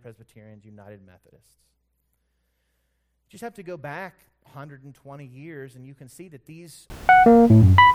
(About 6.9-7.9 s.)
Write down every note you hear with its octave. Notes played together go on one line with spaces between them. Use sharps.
F#5
A#3
A2
F#2
B5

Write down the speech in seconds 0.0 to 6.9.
Presbyterians, United Methodists. You just have to go back 120 years and you can see that these